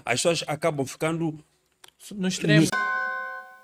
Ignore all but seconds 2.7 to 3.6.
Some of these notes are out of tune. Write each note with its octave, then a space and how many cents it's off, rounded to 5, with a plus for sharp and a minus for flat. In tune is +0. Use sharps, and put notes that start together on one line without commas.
C5 +0 F#5 +25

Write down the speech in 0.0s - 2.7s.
As pessoas acabam ficando. Nos extremos.